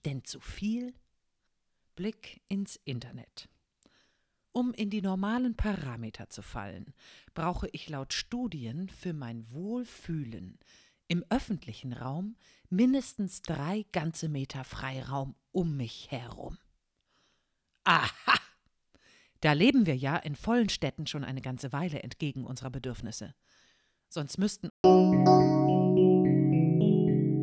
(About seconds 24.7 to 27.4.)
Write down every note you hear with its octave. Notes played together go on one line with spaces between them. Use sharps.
F#3 D#4 F#4
C#3
D#4 F#4
C#3
F#3
F#3
C#3
E3
G#3
C#3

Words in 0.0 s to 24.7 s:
denn zu viel? Blick ins Internet. Um in die normalen Parameter zu fallen, brauche ich laut Studien für mein Wohlfühlen im öffentlichen Raum mindestens drei ganze Meter Freiraum um mich herum. Aha! Da leben wir ja in vollen Städten schon eine ganze Weile entgegen unserer Bedürfnisse. Sonst müssten